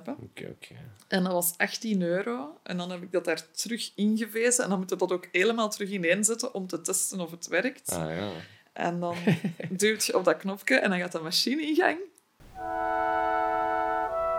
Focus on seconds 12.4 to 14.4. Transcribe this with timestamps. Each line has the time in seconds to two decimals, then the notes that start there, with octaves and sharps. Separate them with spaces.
12.54 E4 A4 F#5
14.06 F#4 B4 E5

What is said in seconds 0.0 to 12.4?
Hè. Oké, oké. En dat was 18 euro. En dan heb ik dat daar terug ingewezen. En dan moet je dat ook helemaal terug ineenzetten om te testen of het werkt. Ah ja. En dan duwt je op dat knopje en dan gaat de machine in gang.